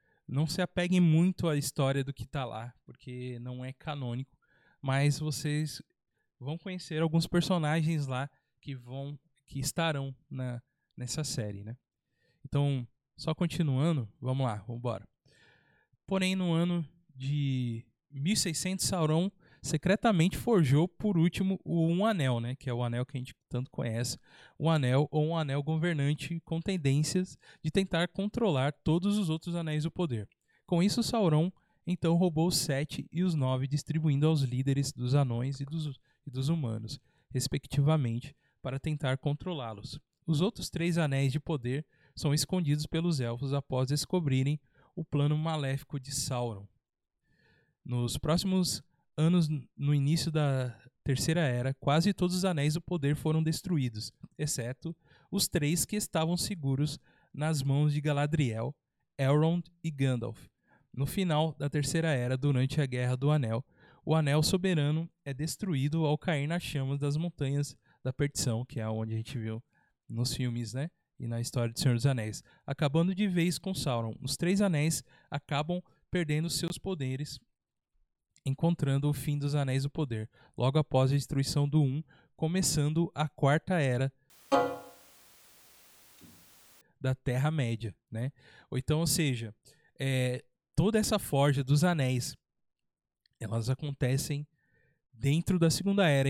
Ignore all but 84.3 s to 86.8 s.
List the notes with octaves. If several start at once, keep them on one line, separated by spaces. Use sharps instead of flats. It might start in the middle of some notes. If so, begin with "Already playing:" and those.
C#4 D#4 F4 B4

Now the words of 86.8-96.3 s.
da Terra-média. Né? Ou então, ou seja, é, toda essa forja dos anéis, elas acontecem dentro da Segunda Era.